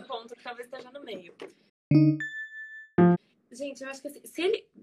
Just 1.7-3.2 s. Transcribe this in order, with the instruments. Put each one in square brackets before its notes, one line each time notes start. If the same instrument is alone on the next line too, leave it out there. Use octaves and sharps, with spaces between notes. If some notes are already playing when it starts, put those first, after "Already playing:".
[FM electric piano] D3 D#4
A6
[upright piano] F3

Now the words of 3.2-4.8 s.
Gente, eu acho que assim, se ele.